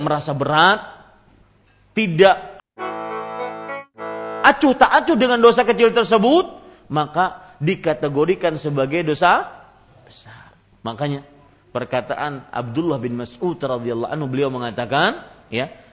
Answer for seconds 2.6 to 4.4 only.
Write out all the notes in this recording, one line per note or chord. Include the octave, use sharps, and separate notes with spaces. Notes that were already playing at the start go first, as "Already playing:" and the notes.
A2 E3 F#4
A3
B3
C#4
A2 E3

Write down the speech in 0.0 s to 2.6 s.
merasa berat, tidak